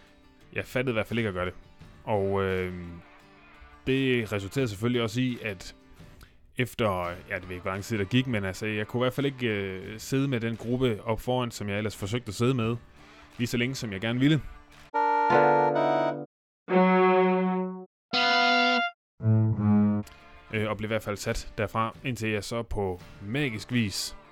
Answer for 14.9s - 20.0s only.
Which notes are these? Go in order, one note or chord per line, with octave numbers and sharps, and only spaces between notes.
D4 A#4
D3 B3 F4
D#4 E4 F#5
F#3
B3 F5
A2
G#2